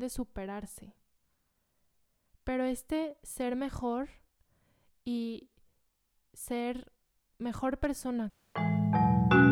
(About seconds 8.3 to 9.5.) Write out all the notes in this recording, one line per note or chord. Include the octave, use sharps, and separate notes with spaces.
A2 E3 G#3
E2 B2 F#3
B2 G#3 C#4 F#4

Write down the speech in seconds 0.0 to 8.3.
de superarse. Pero este ser mejor y ser mejor persona